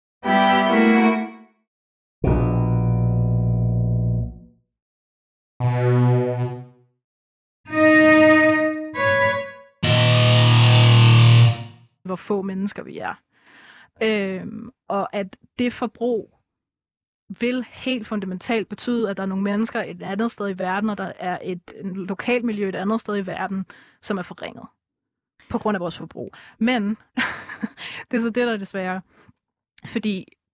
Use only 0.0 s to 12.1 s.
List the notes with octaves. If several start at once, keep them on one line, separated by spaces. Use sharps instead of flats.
G3 B3 E4 G4 G5 B5
A3 A#3 E4 F#4
A#1 B2
B2
D#4 D#5
B4 C#5
A#2 D#5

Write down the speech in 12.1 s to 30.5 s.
hvor få mennesker vi er. Øhm, og at det forbrug vil helt fundamentalt betyde, at der er nogle mennesker et andet sted i verden, og der er et lokalt miljø et andet sted i verden, som er forringet på grund af vores forbrug. Men det er så det, der er desværre. Fordi